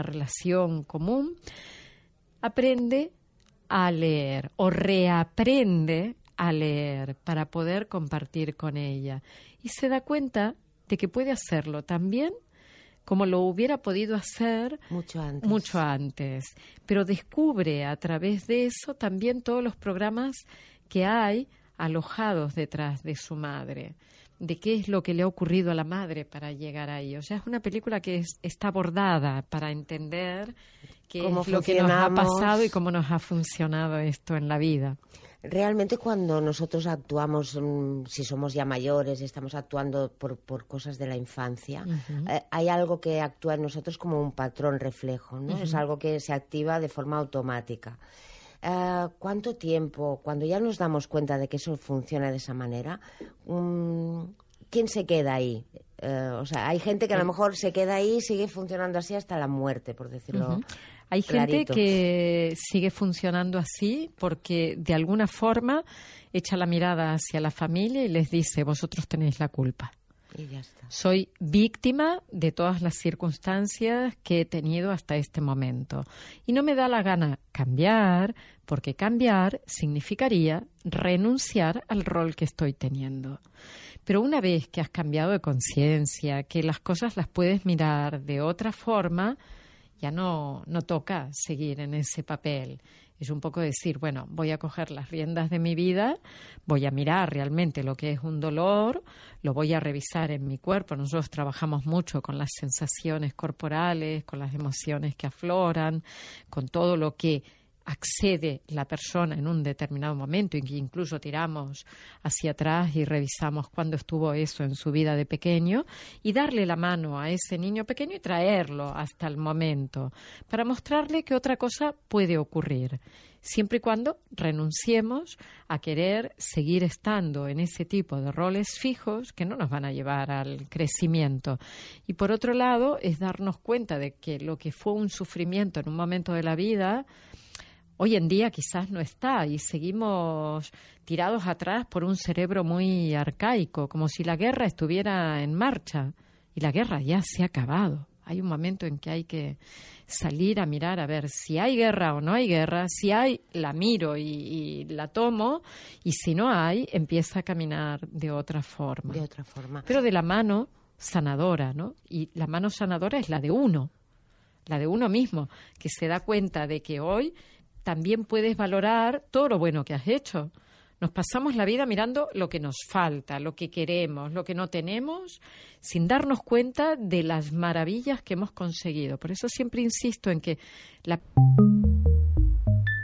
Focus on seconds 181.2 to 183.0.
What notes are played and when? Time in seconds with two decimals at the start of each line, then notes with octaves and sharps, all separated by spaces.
181.37 C3
181.59 G#3
181.84 D#2
182.06 D#2
182.37 G#1
182.67 G#2
182.87 A6